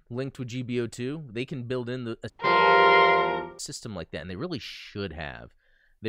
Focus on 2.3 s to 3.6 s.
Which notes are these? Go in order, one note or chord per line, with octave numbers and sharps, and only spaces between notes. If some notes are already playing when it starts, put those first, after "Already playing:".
E2 F3 G3 A#4 C6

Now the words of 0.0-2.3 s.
linked with GBO2, they can build in the, a